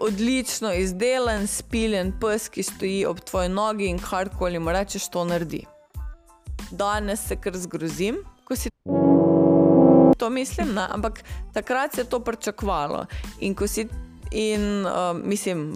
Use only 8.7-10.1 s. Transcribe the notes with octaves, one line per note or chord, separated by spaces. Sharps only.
F#2 C#3 E3 C#4
C4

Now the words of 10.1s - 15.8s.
to mislim, ne? ampak takrat se je to pričakovalo. In ko si, in, uh, mislim,